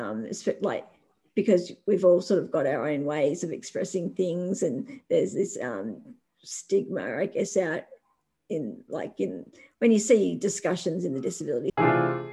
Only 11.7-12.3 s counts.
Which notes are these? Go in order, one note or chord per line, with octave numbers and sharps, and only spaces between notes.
C3 E3 A3 D4 F4 G#4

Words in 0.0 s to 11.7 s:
Um, like because we've all sort of got our own ways of expressing things and there's this um, stigma i guess out in like in when you see discussions in the disability